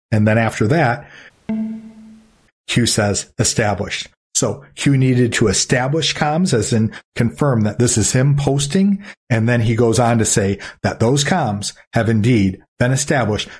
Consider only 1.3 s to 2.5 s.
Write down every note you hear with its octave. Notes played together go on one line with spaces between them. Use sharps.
A3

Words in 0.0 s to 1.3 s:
And then after that,